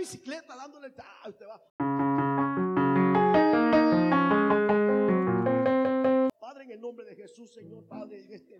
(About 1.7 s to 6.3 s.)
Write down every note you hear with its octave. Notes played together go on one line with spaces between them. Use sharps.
C#3
C#3
C#3
C#4
F#3
C#3
F#3
G#4
D#4
A#3
D#4
F3
C#4
G#3
G#3
G#3
C4
F#3
A#2
C4
C4
C4
C4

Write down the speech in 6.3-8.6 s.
Padre, en el nombre de Jesús, Señor, Padre, en este